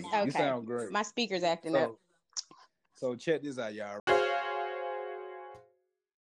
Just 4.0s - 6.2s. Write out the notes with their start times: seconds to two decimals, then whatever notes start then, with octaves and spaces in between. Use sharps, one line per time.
4.07 F#4 G#4 C5 C#5 F5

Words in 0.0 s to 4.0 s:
now. You sound great. My speaker's acting up. So, so check this out, y'all.